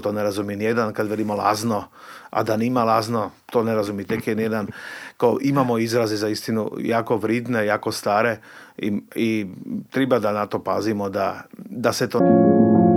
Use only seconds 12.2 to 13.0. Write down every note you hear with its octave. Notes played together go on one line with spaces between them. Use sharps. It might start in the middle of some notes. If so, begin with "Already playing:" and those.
Already playing: F3 C#4 C#5
A2
G#3
A2
F3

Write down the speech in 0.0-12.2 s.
to ne razumije nijedan, kad velimo lazno, a da nima lazno, to ne razumije tek nijedan. Ko imamo izraze za istinu jako vridne, jako stare i, i treba da na to pazimo, da, da se to